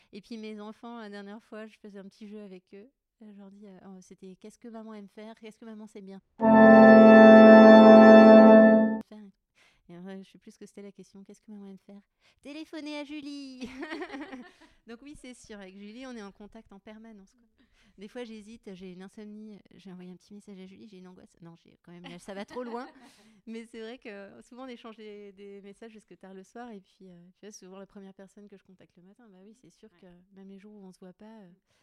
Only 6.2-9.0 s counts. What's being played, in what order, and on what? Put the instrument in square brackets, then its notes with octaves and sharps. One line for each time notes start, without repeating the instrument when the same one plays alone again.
[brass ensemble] F#1 C4 A5 [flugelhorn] A3